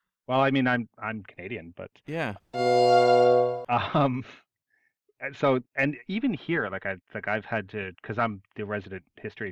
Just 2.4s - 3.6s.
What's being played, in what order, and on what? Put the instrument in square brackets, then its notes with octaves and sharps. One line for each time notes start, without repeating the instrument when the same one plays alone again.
[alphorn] B2 [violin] F5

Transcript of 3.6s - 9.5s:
um, so and even here, like I like I've had to because I'm the resident history